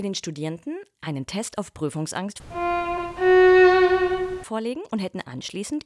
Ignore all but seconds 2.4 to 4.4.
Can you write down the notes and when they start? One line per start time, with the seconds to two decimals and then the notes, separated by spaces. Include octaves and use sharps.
2.53 F4
3.20 F#4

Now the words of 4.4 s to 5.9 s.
vorlegen und hätten anschließend